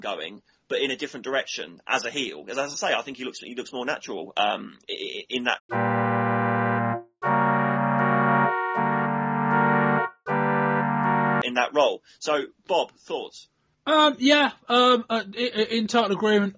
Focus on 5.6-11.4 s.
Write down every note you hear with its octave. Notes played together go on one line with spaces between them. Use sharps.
A#2 G3 A#3 G4 B4
C#3 G3 A#3 F#4 A#4
F#4 A#4
D3 G3 A#3
F#4 A#4
D3 G3 A#3 G4 B4
F#4 A#4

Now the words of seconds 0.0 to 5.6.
going, but in a different direction as a heel. Because as I say, I think he looks he looks more natural um, in that